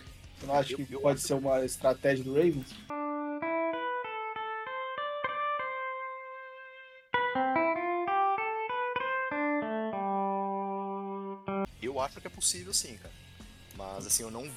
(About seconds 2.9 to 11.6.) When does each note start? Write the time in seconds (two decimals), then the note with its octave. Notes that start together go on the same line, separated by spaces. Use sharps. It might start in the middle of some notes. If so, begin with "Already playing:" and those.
Already playing: D4
3.42 E4
3.73 B4
4.04 A4
4.36 A4
4.67 C5
4.98 D5
5.24 C5
5.29 D5
5.59 C5
7.14 B4
7.35 C4
7.56 E4
7.76 F4
8.08 G4
8.38 A4
8.69 B4
8.96 B4
9.00 C5
9.31 D4
9.62 A3
9.93 G3
11.48 G3